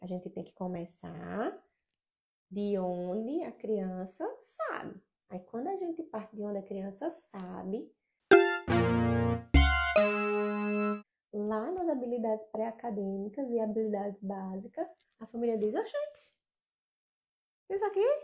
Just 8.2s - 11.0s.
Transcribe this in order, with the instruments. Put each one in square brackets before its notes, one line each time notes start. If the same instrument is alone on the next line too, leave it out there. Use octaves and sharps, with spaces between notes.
[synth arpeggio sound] F4 G4 [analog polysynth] F5 A5
[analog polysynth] F2 A#2 A#3
[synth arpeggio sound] C#2 [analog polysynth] F5 F#5 C6
[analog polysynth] G#3 E6 [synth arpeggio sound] D#5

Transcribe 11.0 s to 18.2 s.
lá nas habilidades pré-acadêmicas e habilidades básicas, a família diz, oh, gente, isso aqui,